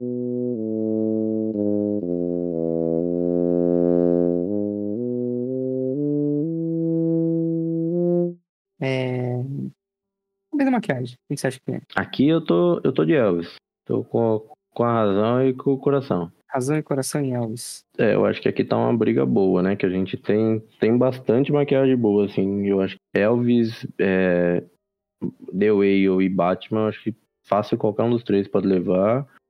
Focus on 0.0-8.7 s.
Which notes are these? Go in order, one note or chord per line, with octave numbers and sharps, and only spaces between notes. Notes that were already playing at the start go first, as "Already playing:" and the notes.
Already playing: B2
A2
G#2
F2
E2
F2
G#2
B2
C3
D3
E3
F3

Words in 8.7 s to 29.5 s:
É. Vamos ver da maquiagem. O que você acha que é? Aqui eu tô, eu tô de Elvis. Tô com, com a razão e com o coração. Razão e coração em Elvis. É, eu acho que aqui tá uma briga boa, né? Que a gente tem, tem bastante maquiagem boa, assim. Eu acho que Elvis, é, The Whale e Batman, eu acho que fácil qualquer um dos três pode levar.